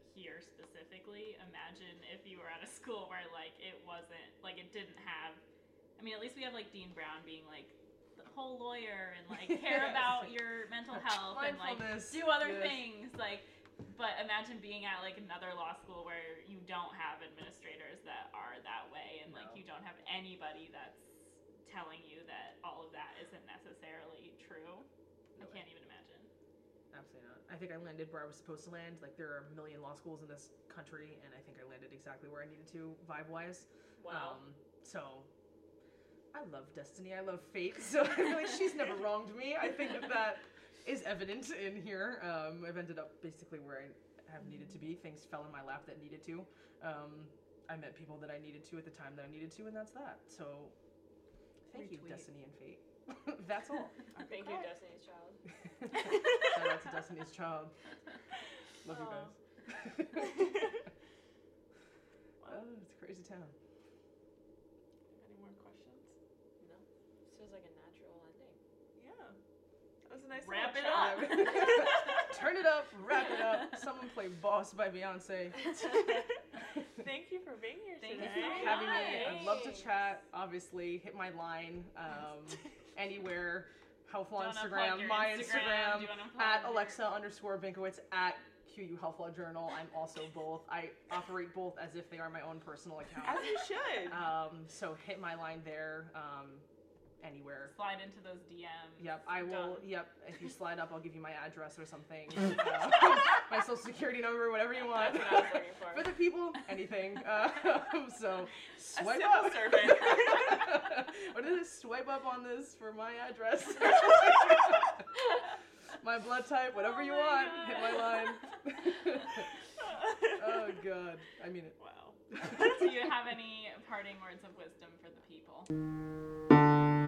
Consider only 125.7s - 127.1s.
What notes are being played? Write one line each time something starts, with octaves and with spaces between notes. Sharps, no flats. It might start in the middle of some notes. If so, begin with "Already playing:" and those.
Already playing: D#3
D3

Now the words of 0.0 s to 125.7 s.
here specifically. Imagine if you were at a school where like it wasn't like it didn't have I mean at least we have like Dean Brown being like the whole lawyer and like care about your mental health and like do other yes. things like but imagine being at like another law school where you don't have administrators that are that way and like you don't have anybody that's telling you that all of that isn't necessarily true. No I can't even imagine. absolutely not. I think i landed where i was supposed to land. Like there are a million law schools in this country and i think i landed exactly where i needed to vibe wise Wow. um so i love destiny. I love fate. So i feel like she's never wronged me. I think that that is evident in here um i've ended up basically where i have needed to be things fell in my lap that needed to um i met people that i needed to at the time that i needed to and that's that so thank you destiny and fate that's all Thank you, Destiny's Child. Shout out to Destiny's Child. Love you guys. oh, it's a crazy town. Any more questions? No. This feels like a natural ending. Yeah. That was a nice Wrap it up. Turn it up, wrap it up. Someone play Boss by Beyonce. Thank you for being here Thank you for Having me. I'd love to chat. Obviously, hit my line um, anywhere. Healthful Do you Instagram, your my Instagram? Instagram, you wanna plug at Alexa underscore Binkowitz at QU Health Law Journal. I'm also both. I operate both as if they are my own personal account. As you should. Um, so hit my line there. Um, anywhere. Slide into those DMs. Yep, I will. Done. Yep, if you slide up, I'll give you my address or something, uh, my social security number, whatever you want. That's what I was looking for. For the people, anything. Uh, so swipe up. what is this? Swipe up on this for my address. my blood type, whatever Oh you want. Hit my line. oh god, I mean it. wow. Do you have any parting words of wisdom for the people?